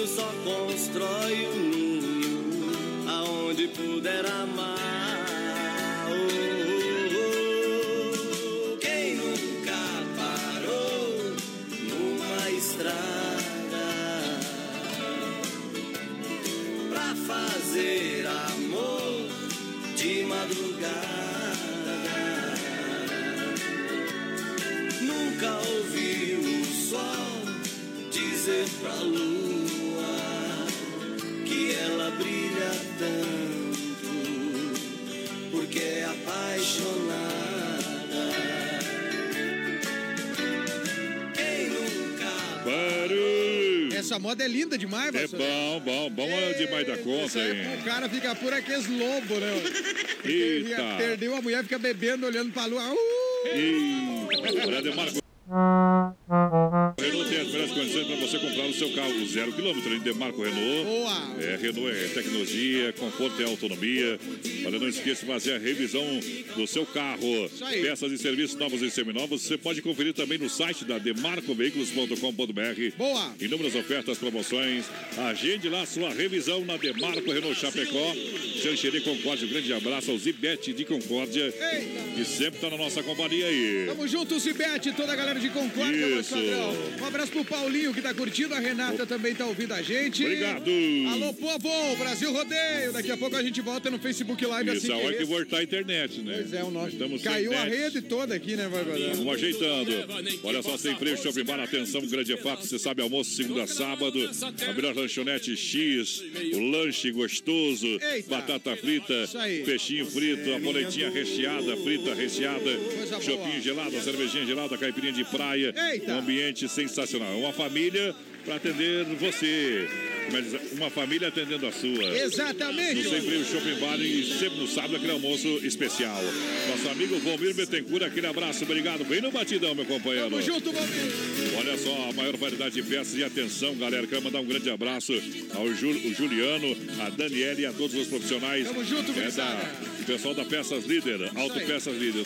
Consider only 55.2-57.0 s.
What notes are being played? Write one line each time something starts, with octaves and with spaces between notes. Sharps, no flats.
F#3
F3
E3
F3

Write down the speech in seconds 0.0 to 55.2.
só constrói o ninho aonde puder amar. Essa moda é linda demais, É Vassoura. bom, bom, bom é demais da conta, aí, hein? o cara fica por aqueles lobos, né? Eita! Perdeu a mulher, fica bebendo, olhando pra lua. Uh! E... Olha, Demarco